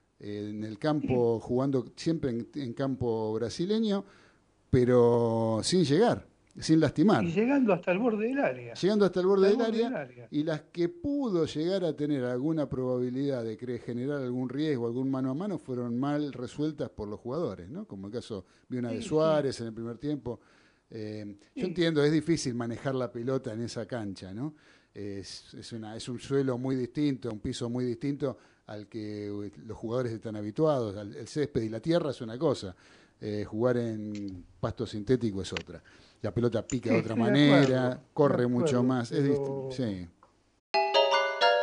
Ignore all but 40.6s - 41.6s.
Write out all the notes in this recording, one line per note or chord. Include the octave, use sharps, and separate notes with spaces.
G4 E5 G#5
G#4 C#5 D#5 E5 A#5 G7
A#5 B5 D6 F#6 C7
B4 D5 F5 A#5 F6 G#6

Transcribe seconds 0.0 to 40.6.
en el campo, jugando siempre en, campo brasileño, pero sin llegar, sin lastimar. Y llegando hasta el borde del área. Llegando hasta el borde, del, área, Y las que pudo llegar a tener alguna probabilidad de generar algún riesgo, algún mano a mano, fueron mal resueltas por los jugadores, ¿no? Como el caso vi una de Suárez en el primer tiempo. Eh, yo entiendo, es difícil manejar la pelota en esa cancha, ¿no? Es, es, una, es un suelo muy distinto, un piso muy distinto al que eh, los jugadores están habituados. El césped y la tierra es una cosa, eh, jugar en pasto sintético es otra. La pelota pica de otra manera, corre mucho más. Pero, es sí.